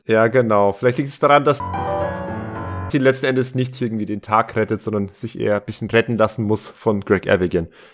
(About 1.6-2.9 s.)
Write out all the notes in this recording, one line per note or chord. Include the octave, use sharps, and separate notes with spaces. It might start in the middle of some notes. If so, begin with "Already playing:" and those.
Already playing: F#1 B5
E2 B2 G5
D5
B1 C#5
A2 E3
F#1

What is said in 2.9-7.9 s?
sie letzten Endes nicht irgendwie den Tag rettet, sondern sich eher ein bisschen retten lassen muss von Greg Evigan.